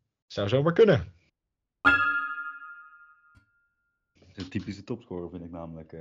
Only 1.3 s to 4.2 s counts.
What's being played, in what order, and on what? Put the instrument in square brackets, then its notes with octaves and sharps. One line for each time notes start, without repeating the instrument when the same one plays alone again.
[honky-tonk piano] D#6 F6 G#6 E7